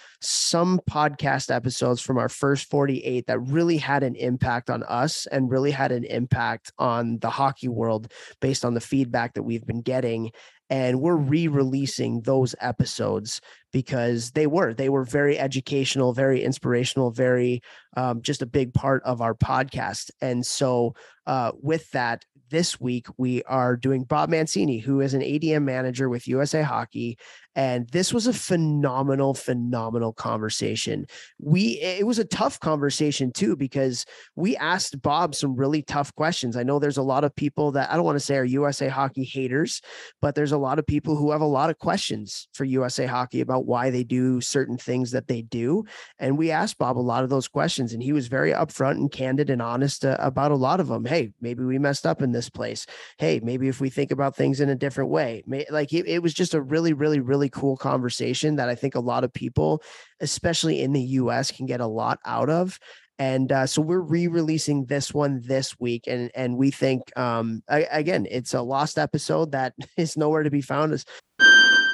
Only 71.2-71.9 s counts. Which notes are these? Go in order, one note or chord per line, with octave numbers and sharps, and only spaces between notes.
G6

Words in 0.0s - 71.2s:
some podcast episodes from our first 48 that really had an impact on us and really had an impact on the hockey world based on the feedback that we've been getting and we're re-releasing those episodes because they were. They were very educational very inspirational very um, just a big part of our podcast. And so uh, with that this week we are doing bob mancini who is an adm manager with usa hockey and this was a phenomenal phenomenal conversation. We it was a tough conversation too because we asked bob some really tough questions. I know there's a lot of people that i don't want to say are usa hockey haters but there's a lot of people who have a lot of questions for usa hockey about why they do certain things that they do. And we asked bob a lot of those questions and he was very upfront and candid and honest uh, about a lot of them hey maybe we messed up in this place. Hey maybe if we think about things in a different way. May, like it, it was just a really really really really cool conversation that I think a lot of people, especially in the US, can get a lot out of. And uh, so we're re-releasing this one this week, and and we think um, I, again it's a lost episode that is nowhere to be found as,